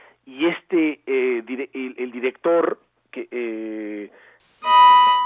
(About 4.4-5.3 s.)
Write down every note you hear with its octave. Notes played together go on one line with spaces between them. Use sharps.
D#5 B5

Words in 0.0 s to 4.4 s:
y este eh, el director que eh,